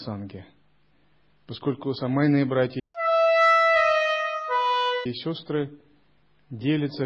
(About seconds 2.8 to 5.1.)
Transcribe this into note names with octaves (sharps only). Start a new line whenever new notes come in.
E5
D#5
B4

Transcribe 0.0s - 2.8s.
санге, поскольку самайные братья